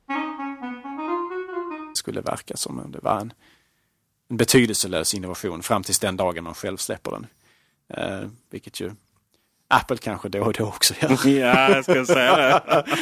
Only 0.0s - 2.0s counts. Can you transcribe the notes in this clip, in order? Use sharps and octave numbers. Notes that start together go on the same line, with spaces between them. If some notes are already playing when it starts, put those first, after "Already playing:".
C#4
D#4
C#4
B3
C#4
D#4
F4
F#4
F#4
F4
D#4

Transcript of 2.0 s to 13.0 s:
skulle verka som om det var en, en betydelselös innovation fram tills den dagen man själv släpper den. Eh, vilket ju Apple kanske då och då också gör. ja, jag ska säga det.